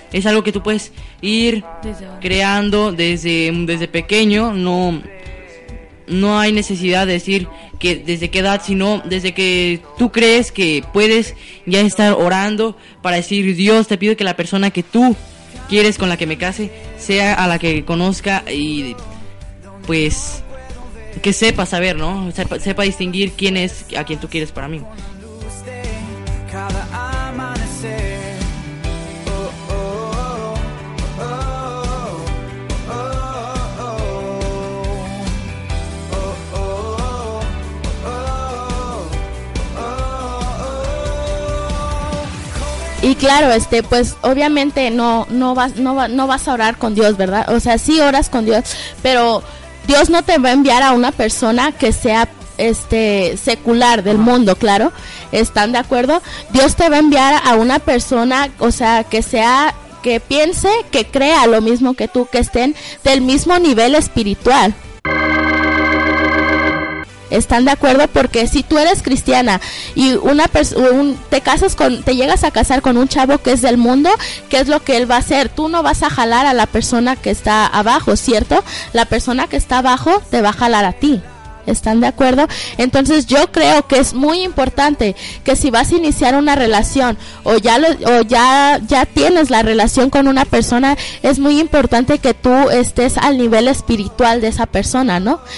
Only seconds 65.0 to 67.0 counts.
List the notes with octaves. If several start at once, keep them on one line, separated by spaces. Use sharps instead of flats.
D#2 D#4 G4 C5 C#5 C6